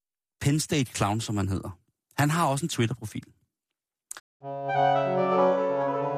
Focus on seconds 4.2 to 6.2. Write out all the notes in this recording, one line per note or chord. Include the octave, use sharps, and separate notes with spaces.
C#3
G5
C#3 F#5
E5
F#3
D5
A4
C#4 B4
A4
C#3
C#5
B4
A4
D3 B4